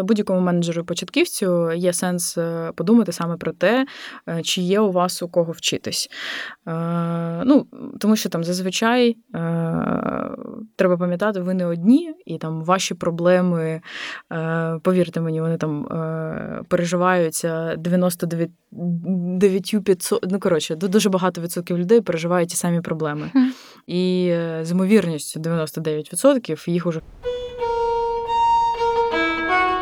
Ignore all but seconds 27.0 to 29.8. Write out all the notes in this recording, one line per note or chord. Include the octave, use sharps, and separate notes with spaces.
B4
A#4
A#5
A#4
E4
F#4